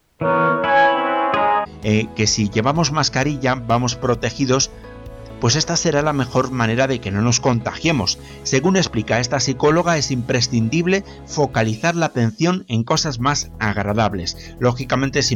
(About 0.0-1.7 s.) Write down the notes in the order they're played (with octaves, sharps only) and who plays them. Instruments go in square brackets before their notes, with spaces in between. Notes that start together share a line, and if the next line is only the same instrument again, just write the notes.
[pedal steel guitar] E3 B3 [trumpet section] A#4 B4 C#5
[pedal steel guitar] E4 B4 [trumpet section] C#5 G#5
[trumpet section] C4 C#4
[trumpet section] G#3 [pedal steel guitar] G#4 A#5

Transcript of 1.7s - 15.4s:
eh, que si llevamos mascarilla vamos protegidos pues esta será la mejor manera de que no nos contagiemos. Según explica esta psicóloga, es imprescindible focalizar la atención en cosas más agradables. Lógicamente, si